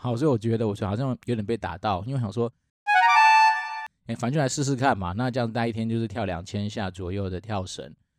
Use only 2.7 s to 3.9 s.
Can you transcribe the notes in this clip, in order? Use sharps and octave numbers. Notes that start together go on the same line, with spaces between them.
G#5
F#5
A#5
D6
A5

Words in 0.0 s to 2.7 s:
好，所以我觉得我好像有点被打到，因为想说。